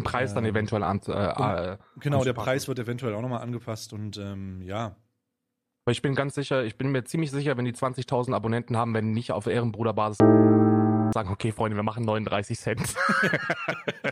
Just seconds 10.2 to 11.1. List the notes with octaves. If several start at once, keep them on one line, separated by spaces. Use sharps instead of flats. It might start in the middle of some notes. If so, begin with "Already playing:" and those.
Already playing: A2 A3 D#4 G4